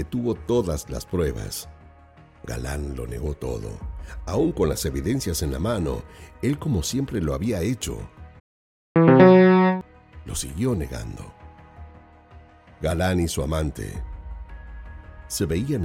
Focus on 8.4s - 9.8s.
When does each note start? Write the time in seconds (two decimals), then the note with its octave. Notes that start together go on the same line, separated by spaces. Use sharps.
8.96 E3
9.08 C3
9.20 F#3